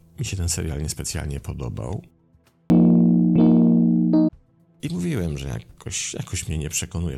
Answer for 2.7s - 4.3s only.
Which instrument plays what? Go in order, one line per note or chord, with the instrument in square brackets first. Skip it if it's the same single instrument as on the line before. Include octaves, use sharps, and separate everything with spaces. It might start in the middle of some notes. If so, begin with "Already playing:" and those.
Already playing: [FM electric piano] F3 A#3 D#4
F3 A#3 D#4
D#4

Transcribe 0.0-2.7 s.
mi się ten serial niespecjalnie podobał.